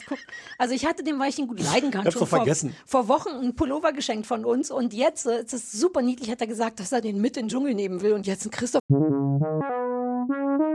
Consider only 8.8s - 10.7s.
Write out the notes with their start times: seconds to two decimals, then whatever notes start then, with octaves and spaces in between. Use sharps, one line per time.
8.90 C#3
9.00 D#3
9.10 C#3
9.40 D#3
9.61 C#4
9.69 B3
10.29 C#4
10.59 D#4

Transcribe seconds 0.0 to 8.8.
gucken. Also ich hatte dem, weil ich ihn gut leiden kann, Ich schon vor, vergessen. vor Wochen einen Pullover geschenkt von uns und jetzt, äh, es ist super niedlich, hat er gesagt, dass er den mit in den Dschungel nehmen will und jetzt sind Christoph